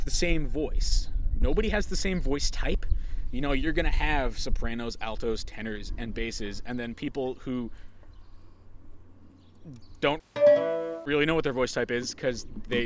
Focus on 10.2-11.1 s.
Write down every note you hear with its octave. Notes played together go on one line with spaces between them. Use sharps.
D4
C#4
E3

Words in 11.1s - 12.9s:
really know what their voice type is because they